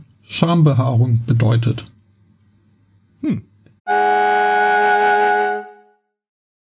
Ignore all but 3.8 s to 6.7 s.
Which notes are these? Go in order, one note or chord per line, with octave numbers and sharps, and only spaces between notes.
G#3 F#5 G#5